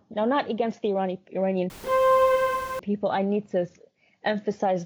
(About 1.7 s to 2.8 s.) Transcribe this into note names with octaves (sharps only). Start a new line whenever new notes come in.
C5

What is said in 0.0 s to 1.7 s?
Now, not against the Irani, Iranian